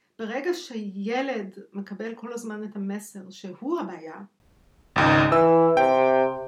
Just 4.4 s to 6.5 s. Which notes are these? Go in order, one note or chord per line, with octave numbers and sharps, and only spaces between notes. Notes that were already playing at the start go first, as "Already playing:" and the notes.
G#1 C#2 D#4
E3 E6
C3 G5